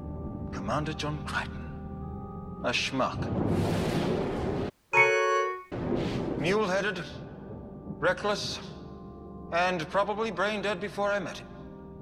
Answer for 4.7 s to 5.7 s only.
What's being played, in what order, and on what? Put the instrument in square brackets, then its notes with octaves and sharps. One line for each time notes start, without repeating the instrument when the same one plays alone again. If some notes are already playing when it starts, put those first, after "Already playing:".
[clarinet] F#4 [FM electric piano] A4 A#4 [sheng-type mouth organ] C#5 F#6 [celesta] C#7 D#7